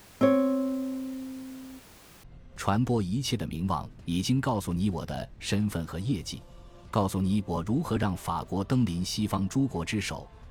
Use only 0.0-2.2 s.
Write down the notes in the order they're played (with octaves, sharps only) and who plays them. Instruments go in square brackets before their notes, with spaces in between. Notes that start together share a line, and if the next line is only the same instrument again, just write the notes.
[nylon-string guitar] C4 C#5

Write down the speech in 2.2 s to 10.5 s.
传播一切的名望已经告诉你我的身份和业绩，告诉你我如何让法国登临西方诸国之首，